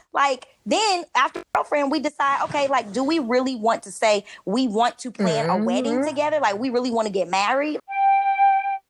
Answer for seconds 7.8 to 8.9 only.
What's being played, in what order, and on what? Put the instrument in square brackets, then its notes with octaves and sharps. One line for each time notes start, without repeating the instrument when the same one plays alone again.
[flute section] G5